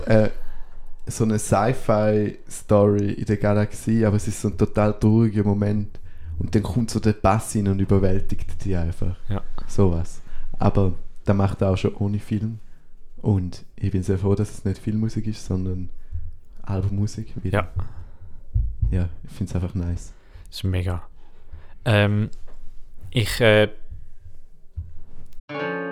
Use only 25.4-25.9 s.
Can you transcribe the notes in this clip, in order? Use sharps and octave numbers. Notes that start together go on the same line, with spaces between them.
D3
C#4
F3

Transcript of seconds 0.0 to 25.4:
äh, so eine Sci-Fi-Story in der Galaxie, aber es ist so ein total trauriger Moment. Und dann kommt so der Bass hin und überwältigt die einfach. Ja. Sowas. Aber der macht er auch schon ohne Film. Und ich bin sehr froh, dass es nicht Filmmusik ist, sondern Albummusik. Ja. Ja, ich finde es einfach nice. Das ist mega. Ähm, ich äh,